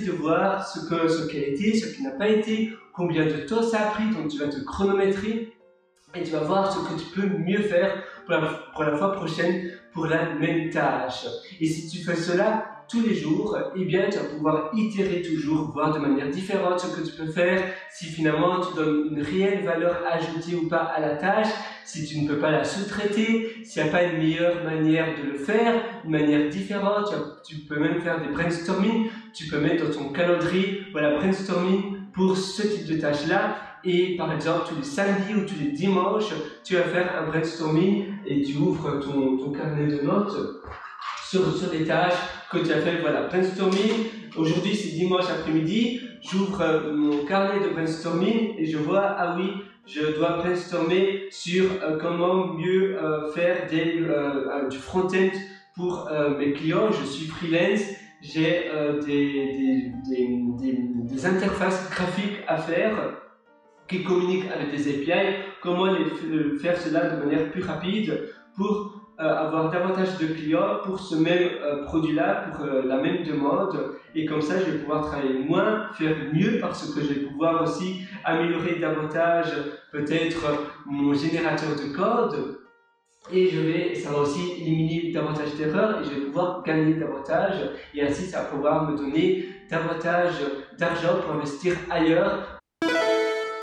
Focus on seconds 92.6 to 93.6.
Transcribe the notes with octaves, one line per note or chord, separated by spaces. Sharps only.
E4
B4
E5
A4